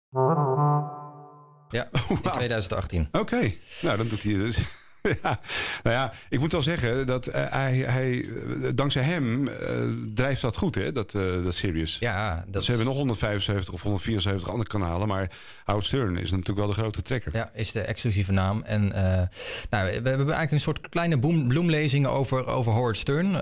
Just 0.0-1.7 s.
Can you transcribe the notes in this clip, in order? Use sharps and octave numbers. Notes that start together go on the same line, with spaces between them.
C3
E3
D3
C3
D3